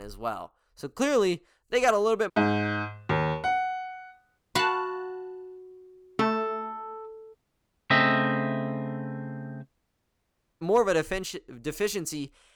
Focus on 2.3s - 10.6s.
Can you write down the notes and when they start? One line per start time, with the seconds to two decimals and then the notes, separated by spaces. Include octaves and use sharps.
2.36 G#2
3.09 D#2
3.44 F#5
4.55 F#4 F5 A5 B5 F#6
6.19 A3 A4
7.90 C#3 A3 C4 D#5 E5